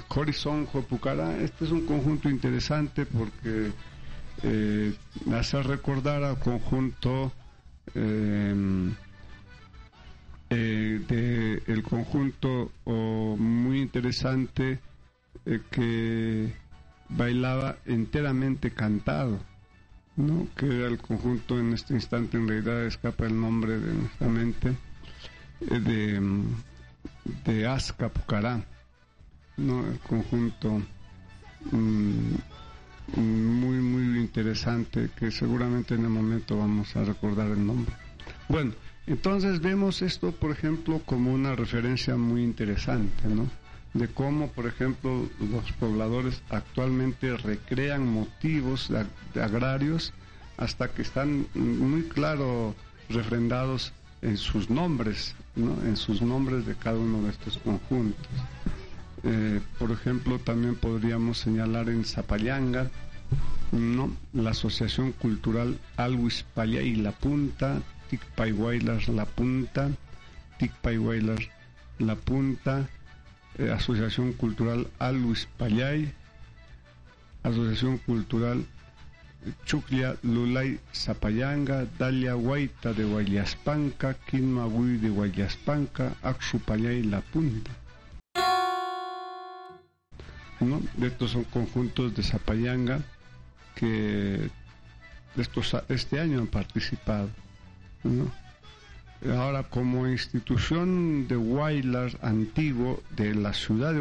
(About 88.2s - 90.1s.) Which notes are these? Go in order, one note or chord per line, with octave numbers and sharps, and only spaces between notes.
F4 F#4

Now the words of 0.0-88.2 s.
Horizon Jopucara, este es un conjunto interesante porque eh, hace recordar al conjunto eh, eh, de el conjunto muy interesante que bailaba enteramente cantado, ¿no? que era el conjunto en este instante, en realidad escapa el nombre de nuestra mente, eh, de, de Pucará, ¿no? el conjunto mm, muy, muy interesante que seguramente en el momento vamos a recordar el nombre. Bueno, entonces vemos esto, por ejemplo, como una referencia muy interesante, ¿no? De cómo, por ejemplo, los pobladores actualmente recrean motivos agrarios hasta que están muy claro refrendados en sus nombres, ¿no? En sus nombres de cada uno de estos conjuntos. Eh, por ejemplo, también podríamos señalar en Zapayanga, ¿no? La Asociación Cultural Alwis Paya y La Punta, Tikpaiwailas La Punta, Tikpaiwailas La Punta, eh, Asociación Cultural Aluis Payay, Asociación Cultural Chuclia Lulay Zapayanga, Dalia Guaita de Guayaspanca, Quinmagui de Guayaspanca, Axu Payay La Punta.